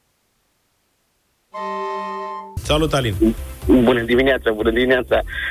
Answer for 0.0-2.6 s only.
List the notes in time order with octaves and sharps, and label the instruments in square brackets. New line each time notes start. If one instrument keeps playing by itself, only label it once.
[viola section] G3 [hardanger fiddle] A4 [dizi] D#5 [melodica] C6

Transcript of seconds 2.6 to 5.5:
Salut, Alin! Bună dimineața, bună dimineața.